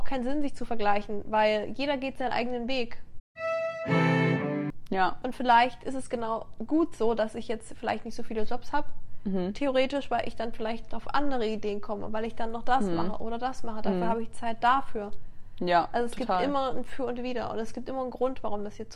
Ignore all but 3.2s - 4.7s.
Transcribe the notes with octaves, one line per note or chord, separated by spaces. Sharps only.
E5
C3 E3 C4 A4
D3 G3